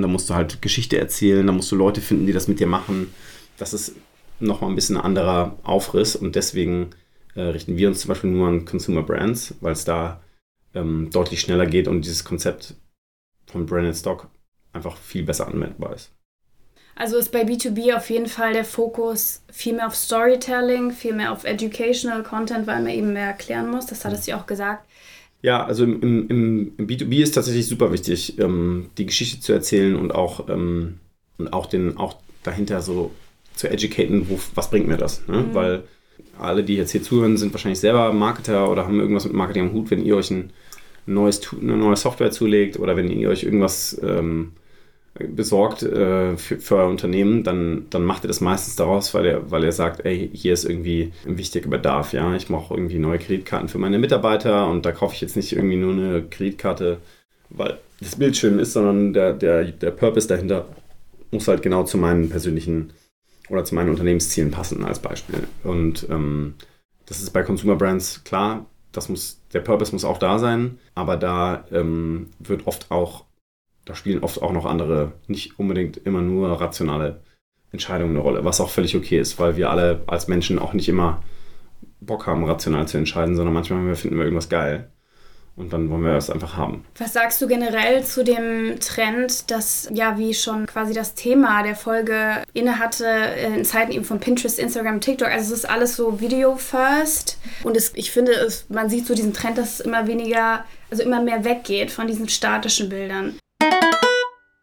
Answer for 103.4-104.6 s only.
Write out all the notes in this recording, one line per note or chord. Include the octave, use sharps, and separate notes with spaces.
D#4
F#4
E4
E5
B4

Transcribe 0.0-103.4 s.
da musst du halt Geschichte erzählen, da musst du Leute finden, die das mit dir machen. Das ist nochmal ein bisschen ein anderer Aufriss und deswegen äh, richten wir uns zum Beispiel nur an Consumer Brands, weil es da ähm, deutlich schneller geht und dieses Konzept von Branded Stock einfach viel besser anwendbar ist. Also ist bei B2B auf jeden Fall der Fokus viel mehr auf Storytelling, viel mehr auf Educational Content, weil man eben mehr erklären muss. Das hattest du ja auch gesagt. Ja, also im, im, im B2B ist tatsächlich super wichtig, ähm, die Geschichte zu erzählen und auch, ähm, und auch, den, auch dahinter so zu educaten, wo, was bringt mir das? Ne? Mhm. Weil alle, die jetzt hier zuhören, sind wahrscheinlich selber Marketer oder haben irgendwas mit Marketing am Hut, wenn ihr euch ein neues, eine neue Software zulegt oder wenn ihr euch irgendwas ähm, besorgt äh, für, für, euer Unternehmen, dann, dann macht ihr das meistens daraus, weil er, weil sagt, ey, hier ist irgendwie ein wichtiger Bedarf, ja. Ich brauche irgendwie neue Kreditkarten für meine Mitarbeiter und da kaufe ich jetzt nicht irgendwie nur eine Kreditkarte, weil das Bild schön ist, sondern der, der, der Purpose dahinter muss halt genau zu meinen persönlichen oder zu meinen Unternehmenszielen passen, als Beispiel. Und ähm, das ist bei Consumer Brands klar, das muss, der Purpose muss auch da sein, aber da ähm, wird oft auch da spielen oft auch noch andere, nicht unbedingt immer nur rationale Entscheidungen eine Rolle, was auch völlig okay ist, weil wir alle als Menschen auch nicht immer Bock haben, rational zu entscheiden, sondern manchmal finden wir irgendwas geil. Und dann wollen wir das einfach haben. Was sagst du generell zu dem Trend, dass ja, wie schon quasi das Thema der Folge innehatte, äh, in Zeiten eben von Pinterest, Instagram, TikTok, also es ist alles so Video first. Und es, ich finde, es, man sieht so diesen Trend, dass es immer weniger, also immer mehr weggeht von diesen statischen Bildern.